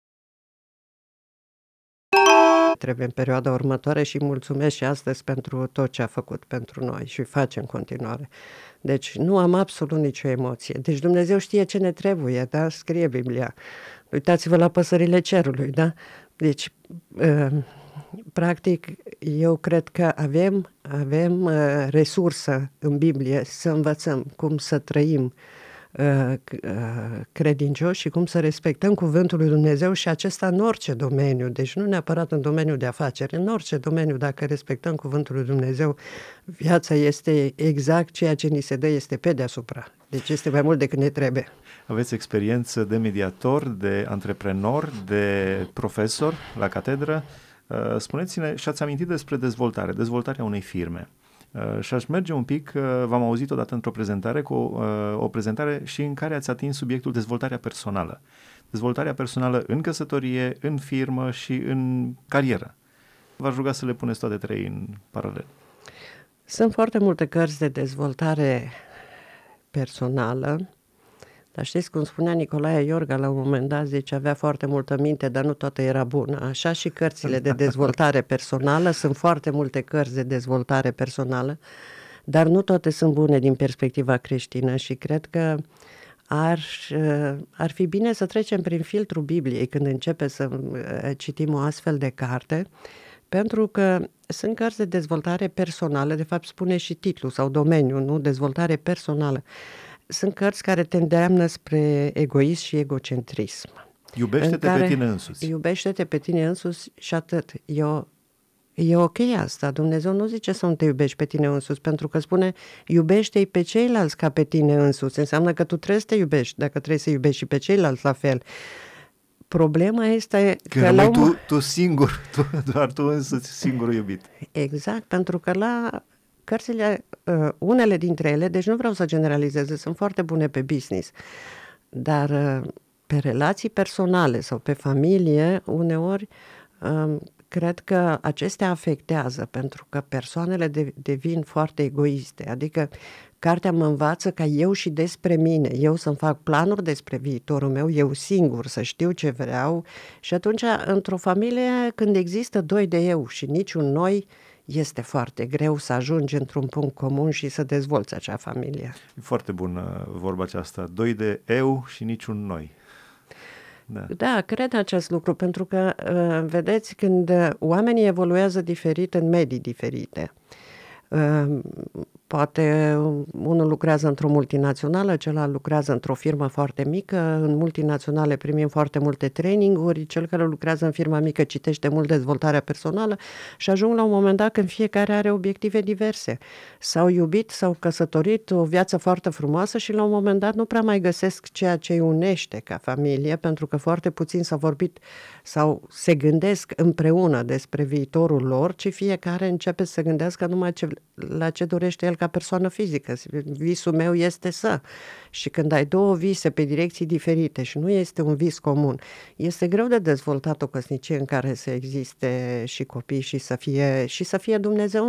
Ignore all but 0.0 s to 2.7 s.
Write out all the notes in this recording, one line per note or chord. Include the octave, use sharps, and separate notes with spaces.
G4 G5 A#5
E4 A5 C#6